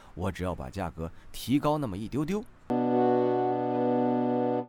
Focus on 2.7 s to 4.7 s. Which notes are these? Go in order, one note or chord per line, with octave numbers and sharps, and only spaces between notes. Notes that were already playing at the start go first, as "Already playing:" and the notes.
Already playing: B2 B3 D4
F#4
B4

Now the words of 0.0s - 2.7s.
我只要把价格提高那么一丢丢，